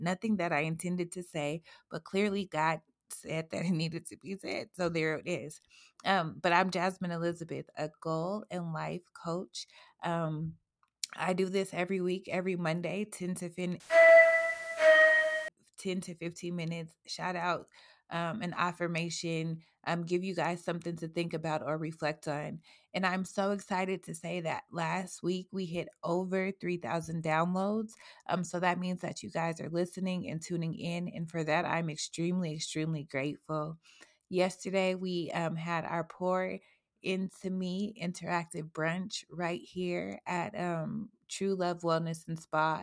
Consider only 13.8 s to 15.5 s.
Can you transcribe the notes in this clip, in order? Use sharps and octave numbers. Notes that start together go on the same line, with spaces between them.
E5
D#5